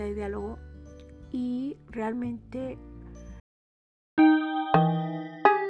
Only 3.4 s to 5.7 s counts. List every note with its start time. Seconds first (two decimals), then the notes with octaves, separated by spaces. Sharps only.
4.18 D#4 G5
4.74 D#3 E3
5.45 G4 G#4